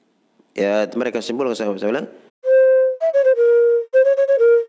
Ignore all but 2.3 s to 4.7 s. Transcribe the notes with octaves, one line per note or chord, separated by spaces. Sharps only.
C5
E5
C#5
C5
A#4
C5
C#5
C#5
C#5
A#4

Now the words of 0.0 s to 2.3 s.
ya mereka simpulkan saya bilang